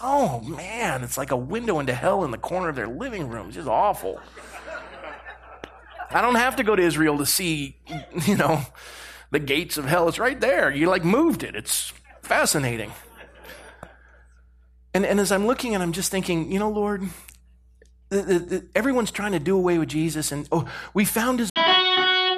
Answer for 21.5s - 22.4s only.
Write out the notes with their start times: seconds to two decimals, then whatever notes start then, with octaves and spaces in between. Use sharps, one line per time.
21.57 E4
21.68 F#4
21.98 F#4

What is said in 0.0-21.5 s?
Oh, man. It's like a window into hell in the corner of their living room. It's just awful. I don't have to go to Israel to see, you know, the gates of hell. It's right there. You like moved it. It's fascinating. And, and as I'm looking and I'm just thinking, you know, Lord, the, the, the, everyone's trying to do away with Jesus and, oh, we found his